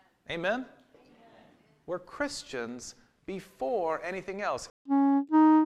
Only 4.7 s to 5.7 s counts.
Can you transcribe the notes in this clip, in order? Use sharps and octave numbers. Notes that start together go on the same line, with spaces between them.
C#4
D#4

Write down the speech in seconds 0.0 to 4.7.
Amen? Amen? We're Christians before anything else.